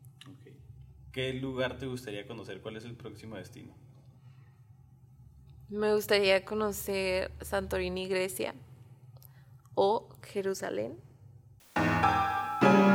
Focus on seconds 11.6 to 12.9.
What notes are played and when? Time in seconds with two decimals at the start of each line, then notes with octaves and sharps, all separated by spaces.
11.76 E2 G#2
12.03 G5 G#5 D6 E6
12.61 C#3 G3 C#4 G#5